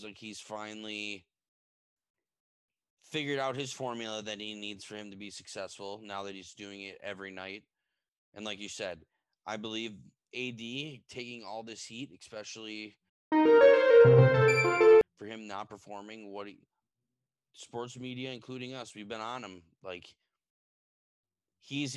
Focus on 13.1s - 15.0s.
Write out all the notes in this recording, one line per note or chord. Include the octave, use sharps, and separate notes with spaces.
D#4
A#4
C#5
C5
A#4
C3
C5
A4
D7
F4
A4